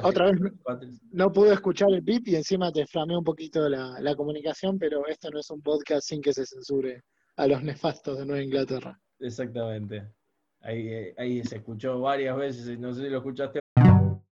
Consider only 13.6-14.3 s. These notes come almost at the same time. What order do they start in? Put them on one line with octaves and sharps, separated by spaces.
B2 D3 F#3 G2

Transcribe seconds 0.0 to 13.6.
otra vez no pude escuchar el beep y encima te flamé un poquito la, la comunicación, pero esto no es un podcast sin que se censure a los nefastos de Nueva Inglaterra. Exactamente. Ahí, ahí se escuchó varias veces, no sé si lo escuchaste